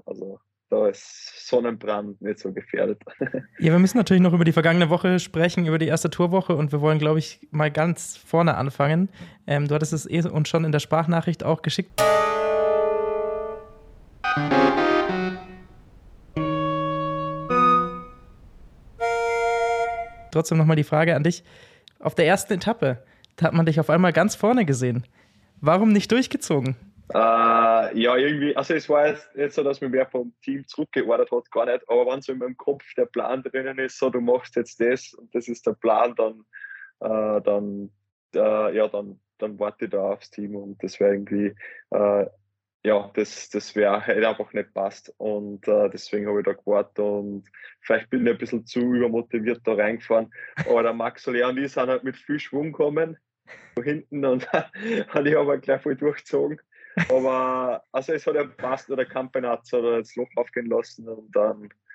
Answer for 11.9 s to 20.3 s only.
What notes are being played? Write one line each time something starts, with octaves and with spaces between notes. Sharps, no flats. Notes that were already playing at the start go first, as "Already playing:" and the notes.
G#3 A3 D4
F#5 G5 D#6
D3
C4 C#4 F4 G4 G#4
D#4 F4 G4
F#3
D#3 C#5
F3 B3 D#6
A#4 F5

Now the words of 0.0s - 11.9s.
Also da ist Sonnenbrand nicht so gefährdet. Ja, wir müssen natürlich noch über die vergangene Woche sprechen, über die erste Tourwoche und wir wollen, glaube ich, mal ganz vorne anfangen. Ähm, du hattest es eh uns schon in der Sprachnachricht auch geschickt.